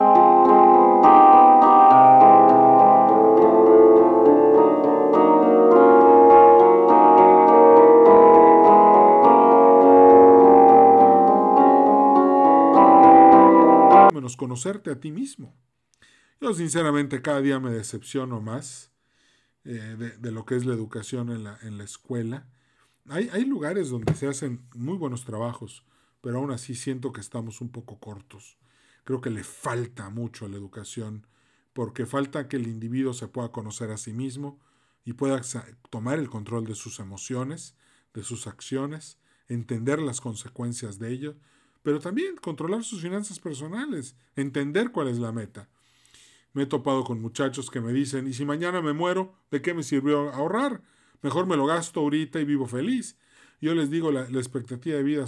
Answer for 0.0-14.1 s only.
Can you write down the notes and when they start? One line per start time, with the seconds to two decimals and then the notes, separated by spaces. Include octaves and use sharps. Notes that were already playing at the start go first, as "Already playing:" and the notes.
Already playing: G#3 C4
0.15 F3
0.45 G#3 C4
0.74 B3
1.03 D#4 G4 C5
1.32 B3
1.62 D#4 G4 C5
1.91 C3
2.20 E3 G#3 C4
2.49 C3
2.79 E3 G#3 C4
3.09 A2
3.37 F3 A3
3.66 A2
3.96 F3 A3
4.25 D3
4.54 F#3 A#3 D#4
4.84 D3
5.13 F#3 A#3 D#4
5.42 A#3
5.71 C#4 F4
6.01 A#3
6.30 C#4 F4
6.59 F#3
6.88 A#3 D#4
7.18 F#3
7.47 A#3 D#4
7.77 E3
8.05 G#3 B3 E4
8.34 E3
8.64 G#3 B3 E4
8.94 F#3
9.23 A#3 C#4
9.51 F#3
9.81 A#3 C#4
10.10 A#2
10.40 G3 C4
10.69 A#2
10.98 G3 C4
11.27 G#3
11.56 C#4 F#4
11.86 G#3
12.15 C#4 F#4
12.44 E3
12.73 G3 C4 E4
13.03 E3
13.32 G3 C4 E4
13.61 D#3
13.90 G3 C4 F4